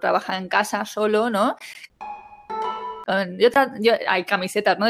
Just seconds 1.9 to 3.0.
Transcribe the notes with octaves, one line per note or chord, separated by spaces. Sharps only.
G#5
A4
A4 B5